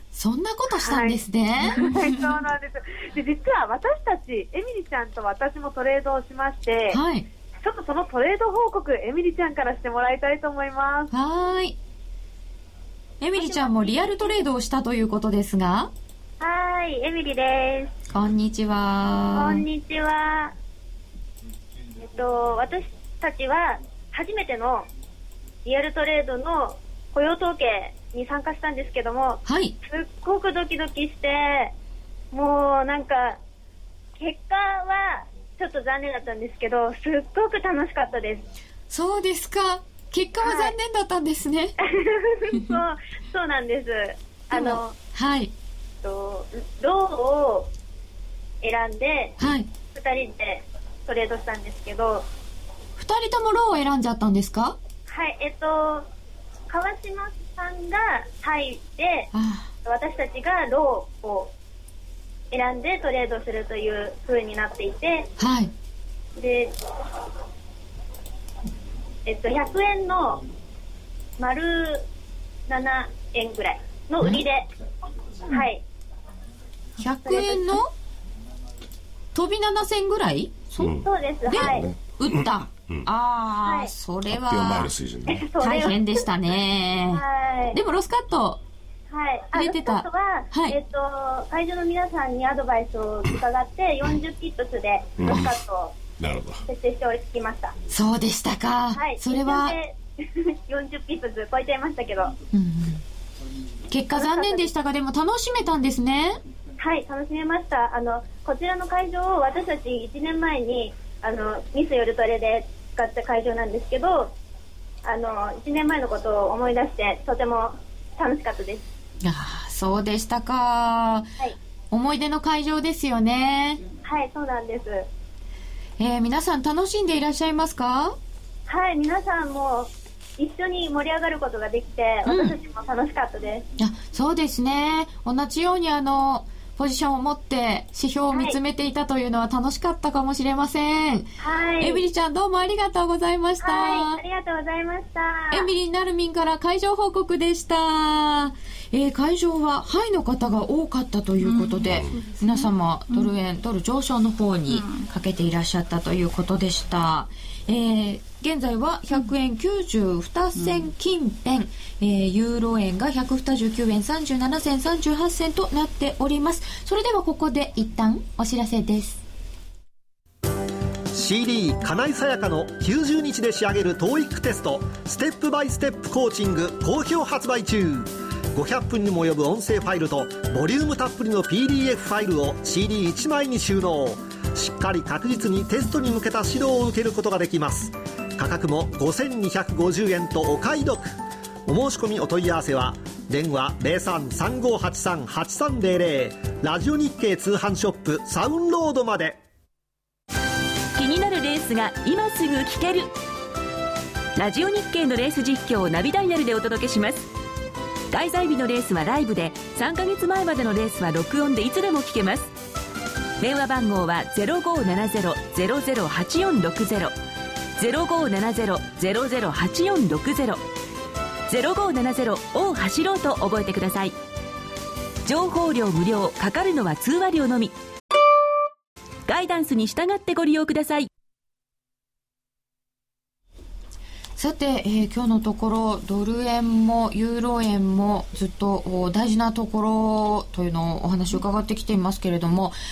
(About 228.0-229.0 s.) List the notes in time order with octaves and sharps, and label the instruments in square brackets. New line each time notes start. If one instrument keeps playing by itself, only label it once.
[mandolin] D5 D6